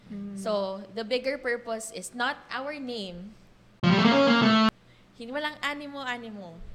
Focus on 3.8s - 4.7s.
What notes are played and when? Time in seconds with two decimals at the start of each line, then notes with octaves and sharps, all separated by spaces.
3.84 F3
3.91 G3
3.98 A3
4.05 A#3
4.12 C#4
4.27 A#3
4.42 A3